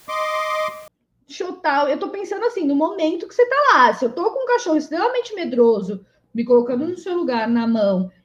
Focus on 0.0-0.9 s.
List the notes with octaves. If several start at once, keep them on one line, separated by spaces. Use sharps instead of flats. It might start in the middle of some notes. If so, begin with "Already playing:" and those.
D#5 C6 D6